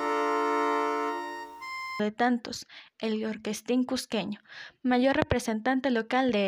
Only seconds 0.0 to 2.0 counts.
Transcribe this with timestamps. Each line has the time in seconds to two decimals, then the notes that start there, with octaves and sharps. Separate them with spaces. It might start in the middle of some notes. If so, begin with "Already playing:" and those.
Already playing: D4 F4 A4 A#5
1.61 C6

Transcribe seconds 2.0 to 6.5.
de tantos, el orquestín cusqueño, mayor representante local de